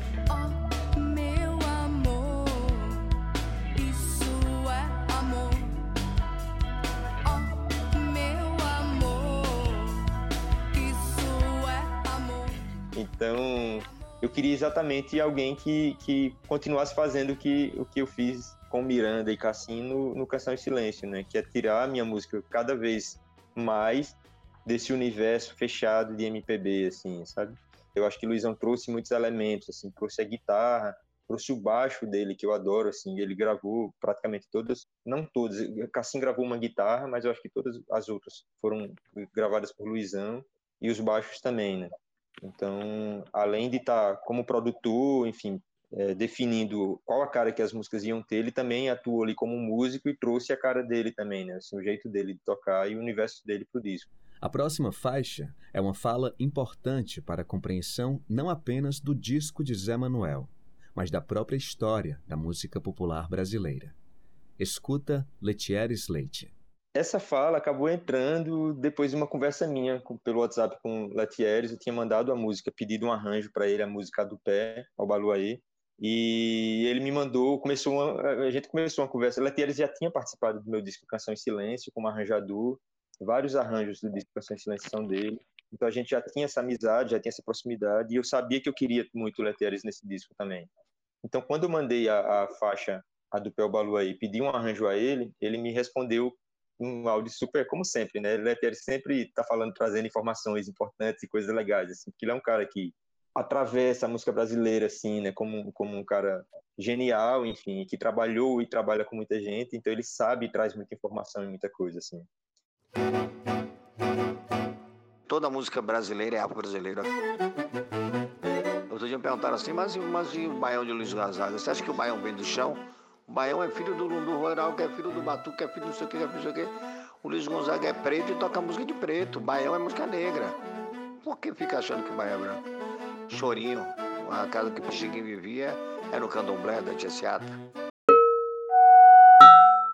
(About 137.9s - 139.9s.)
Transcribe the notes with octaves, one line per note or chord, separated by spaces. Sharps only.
A#4
F#5
E6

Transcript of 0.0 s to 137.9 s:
Oh, Então, eu queria exatamente alguém que, que continuasse fazendo o que, o que eu fiz com Miranda e Cassim no, no Canção em Silêncio, né? Que é tirar a minha música cada vez mais desse universo fechado de MPB, assim, sabe? Eu acho que Luizão trouxe muitos elementos, assim, trouxe a guitarra, trouxe o baixo dele, que eu adoro, assim, ele gravou praticamente todas, não todas, Cassim gravou uma guitarra, mas eu acho que todas as outras foram gravadas por Luizão, e os baixos também, né? Então, além de estar tá como produtor, enfim, é, definindo qual a cara que as músicas iam ter, ele também atuou ali como músico e trouxe a cara dele também, né? Assim, o jeito dele de tocar e o universo dele pro disco. A próxima faixa é uma fala importante para a compreensão não apenas do disco de Zé Manuel, mas da própria história da música popular brasileira. Escuta Letieres Leite. Essa fala acabou entrando depois de uma conversa minha com, pelo WhatsApp com o Latieres. Eu tinha mandado a música, pedido um arranjo para ele, a música do pé, ao Baluaí. E ele me mandou, começou uma, a gente começou uma conversa. Latieres já tinha participado do meu disco Canção em Silêncio, como arranjador. Vários arranjos do disco Canção em Silêncio são dele. Então a gente já tinha essa amizade, já tinha essa proximidade. E eu sabia que eu queria muito o Latieres nesse disco também. Então quando eu mandei a, a faixa, a do Pé Baluaí, pedi um arranjo a ele, ele me respondeu um áudio super, como sempre, né? Ele sempre tá falando, trazendo informações importantes e coisas legais, assim, porque ele é um cara que atravessa a música brasileira, assim, né? Como, como um cara genial, enfim, que trabalhou e trabalha com muita gente, então ele sabe e traz muita informação e muita coisa, assim. Toda música brasileira é afro-brasileira. Outro dia me perguntaram assim, mas, mas e o baião de Luiz Gonzaga? Você acha que o baião vem do chão? O Baião é filho do Lundu Rural, que é filho do Batu, que é filho do sei o que, que é filho do sei o que. O Luiz Gonzaga é preto e toca música de preto. O Baião é música negra. Por que fica achando que o Baião é branco? Chorinho, a casa que o Pixinguinho vivia era no candomblé da Tia Seata.